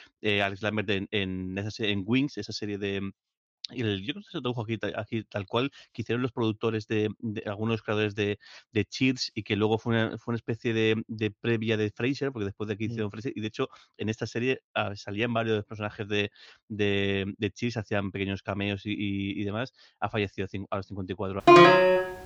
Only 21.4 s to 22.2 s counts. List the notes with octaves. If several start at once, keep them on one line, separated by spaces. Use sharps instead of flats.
F4
F3
F#3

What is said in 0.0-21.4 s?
eh, Alex Lambert en, en, esa, en Wings, esa serie de el, yo creo que se tradujo aquí, aquí tal cual que hicieron los productores de, de algunos creadores de, de, Cheers y que luego fue una, fue una especie de, de, previa de Fraser, porque después de aquí hicieron mm. Fraser, y de hecho en esta serie uh, salían varios personajes de, de, de Cheers, hacían pequeños cameos y, y, y, demás, ha fallecido a los 54